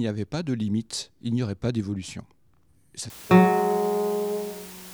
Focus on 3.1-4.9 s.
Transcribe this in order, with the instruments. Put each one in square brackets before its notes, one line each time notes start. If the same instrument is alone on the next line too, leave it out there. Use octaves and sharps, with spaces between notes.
[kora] F#3 [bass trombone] G#3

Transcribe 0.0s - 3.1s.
n'y avait pas de limites, il n'y aurait pas d'évolution. Ça